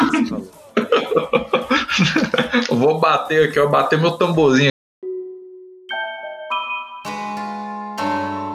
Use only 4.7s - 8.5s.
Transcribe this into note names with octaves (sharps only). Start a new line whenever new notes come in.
F#4
E5 G5 A5 G6 C#7 G7
D#5
B5 D6 E6 D#7 G7
G#3 F#4 B4
F4
G2 F#3 A3 C6